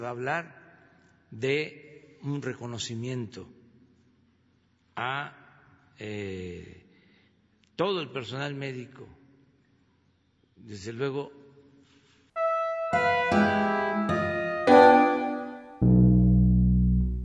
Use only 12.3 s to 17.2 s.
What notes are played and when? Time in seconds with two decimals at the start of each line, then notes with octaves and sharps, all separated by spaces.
12.36 E5
12.93 B4 F5
13.32 G#3 E4 G4
14.09 F4 D#5
14.67 B3 D4 G5 G#6
15.82 B1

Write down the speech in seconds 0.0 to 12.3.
va a hablar de un reconocimiento a eh, todo el personal médico. Desde luego